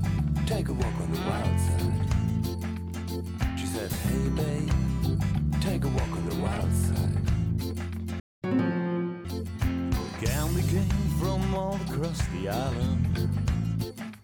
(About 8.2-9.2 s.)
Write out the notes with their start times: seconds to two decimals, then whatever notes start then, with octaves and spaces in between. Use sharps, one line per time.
8.44 F#3
8.51 C4
8.59 F3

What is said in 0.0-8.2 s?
take a walk on the wild side. She said, Hey babe, take a walk on the wild side.